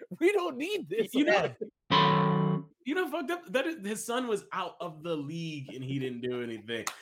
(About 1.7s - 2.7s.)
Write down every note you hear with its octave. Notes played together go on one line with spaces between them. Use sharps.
D#3 F#3 C#4 A4 B5 C6